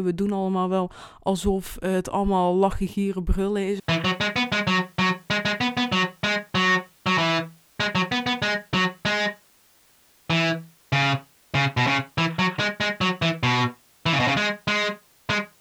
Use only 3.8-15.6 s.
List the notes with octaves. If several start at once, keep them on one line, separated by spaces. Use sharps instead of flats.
E3
F#3
G#3
B3
G#3
F#3
F#3
G#3
G#3
B3
B3
F#3
G#3
F#3
F#3
E3
G#3
F#3
B3
B3
G#3
F#3
G#3
E3
C#3
C#3
B2
C#3
E3
F#3
G#3
G#3
F#3
E3
B2
E3
C#3
B2
C#3
G#3
G#3
G#3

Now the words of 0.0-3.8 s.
We doen allemaal wel alsof het allemaal lachen, gieren, brullen is.